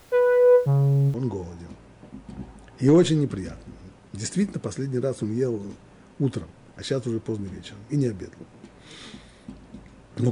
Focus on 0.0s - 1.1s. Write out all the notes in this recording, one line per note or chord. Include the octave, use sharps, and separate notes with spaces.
B4
C#3